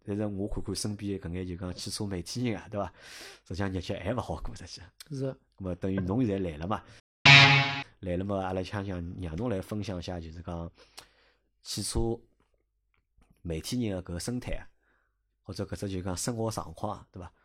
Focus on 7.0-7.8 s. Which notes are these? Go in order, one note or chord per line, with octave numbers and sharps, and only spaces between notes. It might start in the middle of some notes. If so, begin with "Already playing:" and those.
C#3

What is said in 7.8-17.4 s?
来了嘛？阿拉想想让侬来分享一下，就是讲汽车媒体人个搿个生态啊，或者搿只就讲生活状况，对伐？